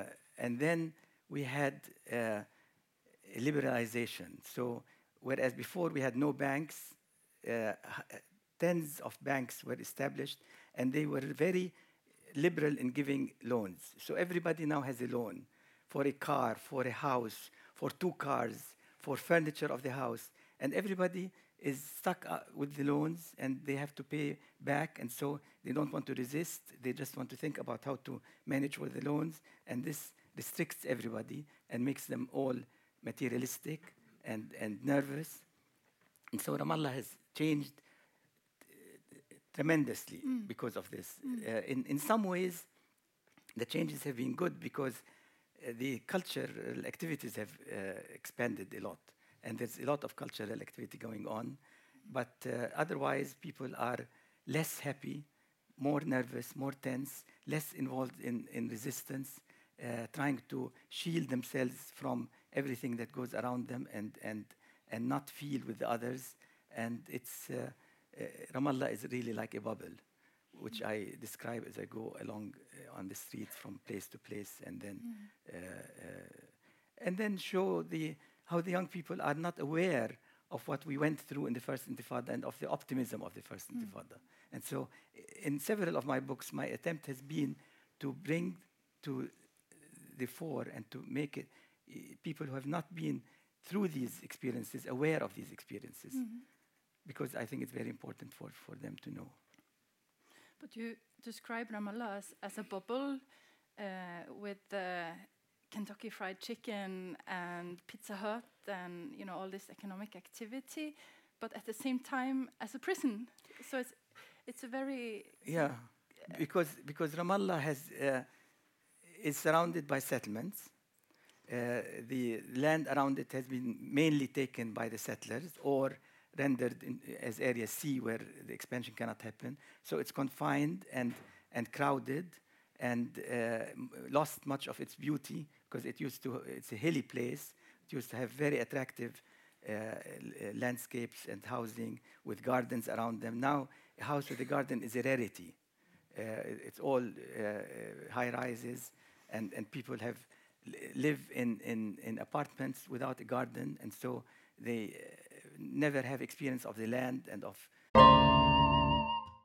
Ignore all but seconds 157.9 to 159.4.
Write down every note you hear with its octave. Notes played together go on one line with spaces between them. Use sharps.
G#1 D2 C#3 A3 C5 D5 A#5 C6